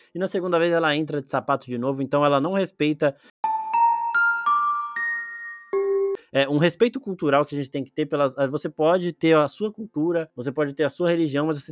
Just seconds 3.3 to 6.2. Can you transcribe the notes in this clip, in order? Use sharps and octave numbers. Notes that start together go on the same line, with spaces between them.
A5
A#5
F6
D6
A#6
G4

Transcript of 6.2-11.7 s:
é, um respeito cultural que a gente tem que ter pelas. Eh, você pode ter a sua cultura, você pode ter a sua religião, mas você